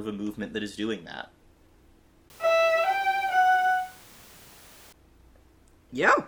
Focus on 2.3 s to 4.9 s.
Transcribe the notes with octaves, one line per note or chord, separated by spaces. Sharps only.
E5
G5
F#5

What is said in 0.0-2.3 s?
of a movement that is doing that.